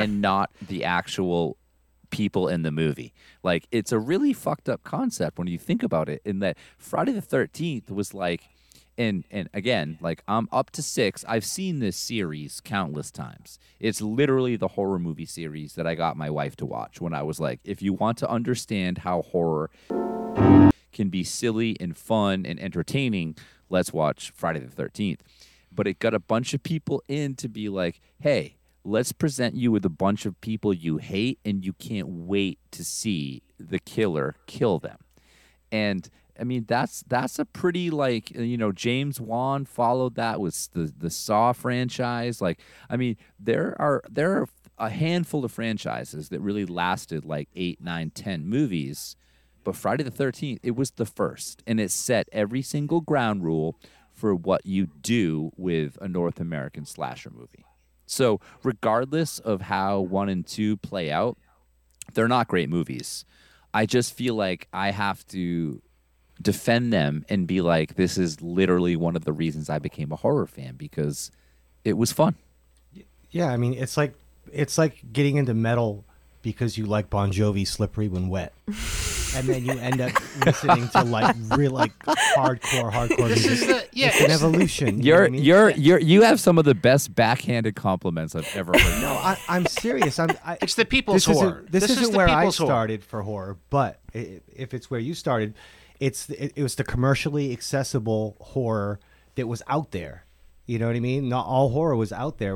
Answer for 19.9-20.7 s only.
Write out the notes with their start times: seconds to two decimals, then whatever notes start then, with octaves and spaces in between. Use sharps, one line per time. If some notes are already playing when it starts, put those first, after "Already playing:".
Already playing: F#3 A3 C4 F4 A4
20.36 C#2 G2 B2 G#3 C4 E4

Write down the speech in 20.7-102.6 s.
can be silly and fun and entertaining, let's watch Friday the 13th. But it got a bunch of people in to be like, "Hey, let's present you with a bunch of people you hate and you can't wait to see the killer kill them. And I mean that's that's a pretty like you know James Wan followed that with the the Saw franchise like I mean there are there are a handful of franchises that really lasted like eight, nine, ten movies but Friday the 13th it was the first and it set every single ground rule for what you do with a North American slasher movie. So, regardless of how one and two play out, they're not great movies. I just feel like I have to defend them and be like, this is literally one of the reasons I became a horror fan because it was fun. Yeah, I mean, it's like it's like getting into metal because you like Bon Jovi "Slippery When Wet," and then you end up listening to like real like hardcore, hardcore This music. is the yeah. It's an evolution. you know You're I mean? you're you're you have some of the best backhanded compliments I've ever heard. No, I, I'm serious. I'm. I, It's the people's this horror. Isn't, this, This is isn't the where I people's horror. started for horror, but i- if it's where you started, it's it, it was the commercially accessible horror that was out there. You know what I mean? Not all horror was out there.